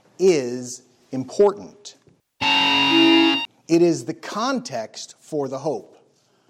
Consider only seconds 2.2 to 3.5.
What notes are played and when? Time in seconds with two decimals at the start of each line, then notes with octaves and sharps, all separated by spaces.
2.42 C#3 A5 A#5
2.90 E4